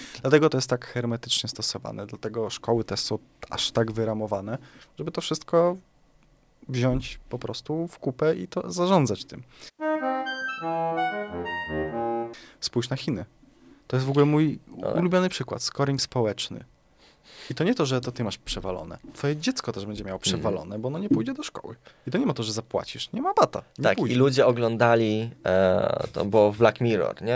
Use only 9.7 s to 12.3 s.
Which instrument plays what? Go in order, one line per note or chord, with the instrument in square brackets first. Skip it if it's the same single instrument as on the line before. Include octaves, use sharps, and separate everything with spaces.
[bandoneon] D#4
C4
G6
E6
E3
F#5
G#3
F2
A#5
D#2
A#2